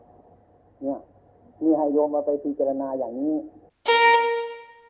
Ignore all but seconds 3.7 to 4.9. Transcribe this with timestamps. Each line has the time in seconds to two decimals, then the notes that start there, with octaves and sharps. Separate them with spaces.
3.86 A#4